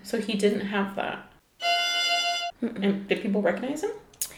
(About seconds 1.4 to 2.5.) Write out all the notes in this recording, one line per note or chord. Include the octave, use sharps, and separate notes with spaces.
F5 F#6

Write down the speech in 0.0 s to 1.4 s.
So he didn't have that.